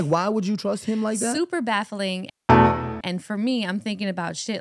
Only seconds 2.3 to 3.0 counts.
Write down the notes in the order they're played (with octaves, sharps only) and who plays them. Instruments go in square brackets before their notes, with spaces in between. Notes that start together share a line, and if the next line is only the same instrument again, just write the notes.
[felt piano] E2 B2 A3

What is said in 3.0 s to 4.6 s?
And for me, I'm thinking about shit.